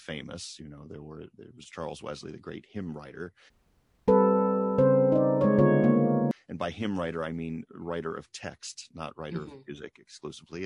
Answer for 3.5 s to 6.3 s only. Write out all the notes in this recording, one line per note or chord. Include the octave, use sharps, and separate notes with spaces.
G3 C4 A4 B4
C#3 C4 C5
D#4 D5
G#3 C#5
D3 B3 F4 C#5
A#3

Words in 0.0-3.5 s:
famous, you know, there were, there was Charles Wesley, the great hymn writer.